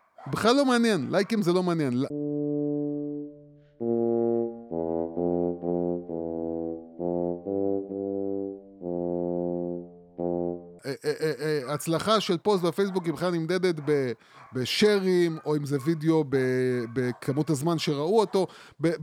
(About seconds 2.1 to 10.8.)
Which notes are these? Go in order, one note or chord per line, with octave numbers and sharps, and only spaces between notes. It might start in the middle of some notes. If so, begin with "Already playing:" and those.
Already playing: D3
A#2
E2
F2
F2
E2
F2
G2
G2
F2
F2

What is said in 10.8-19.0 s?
אה, אה, אה, הצלחה של פוסט בפייסבוק היא בכלל נמדדת ב- בשארים, או אם זה וידאו בכמות הזמן שראו אותו,